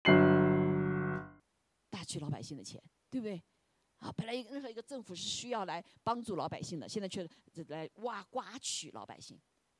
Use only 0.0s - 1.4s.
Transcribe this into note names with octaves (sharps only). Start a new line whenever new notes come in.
G1 F#3 C7 F#7